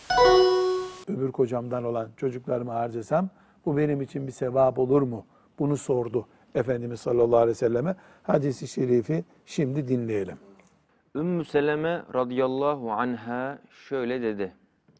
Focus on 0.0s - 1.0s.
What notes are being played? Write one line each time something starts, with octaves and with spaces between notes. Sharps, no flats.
F#5
B4
F#4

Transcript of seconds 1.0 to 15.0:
öbür kocamdan olan çocuklarıma harcasam bu benim için bir sevap olur mu? Bunu sordu Efendimiz sallallahu aleyhi ve selleme. Hadisi şerifi şimdi dinleyelim. Ümmü Seleme radıyallahu anha şöyle dedi.